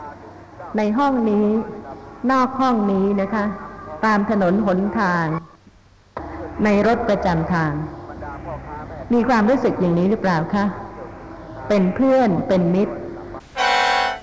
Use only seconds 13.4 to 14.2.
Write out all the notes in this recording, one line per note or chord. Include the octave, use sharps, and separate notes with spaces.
A3 C4 C#4 B4 F#5 G5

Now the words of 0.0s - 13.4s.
ในห้องนี้นอกห้องนี้นะคะตามถนนหนทางในรถประจำทางมีความรู้สึกอย่างนี้หรือเปล่าคะเป็นเพื่อนเป็นมิตร